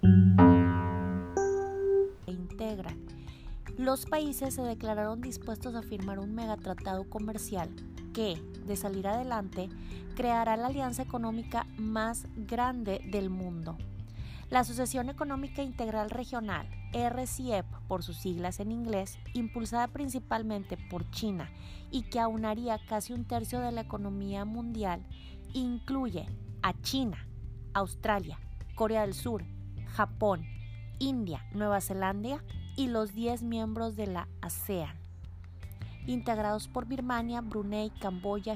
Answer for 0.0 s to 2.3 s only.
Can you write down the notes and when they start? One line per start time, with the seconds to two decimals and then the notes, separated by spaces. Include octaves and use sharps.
0.03 G2 F#3
0.38 F2
1.37 G4